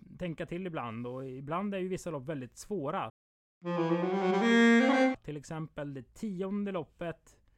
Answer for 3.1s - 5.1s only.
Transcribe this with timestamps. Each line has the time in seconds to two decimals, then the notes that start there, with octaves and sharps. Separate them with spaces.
3.64 F3
3.77 E3
3.90 F3
4.03 F#3
4.13 G3
4.22 F#3
4.32 G3
4.42 A#3
4.80 C4
4.89 C#4
4.93 C4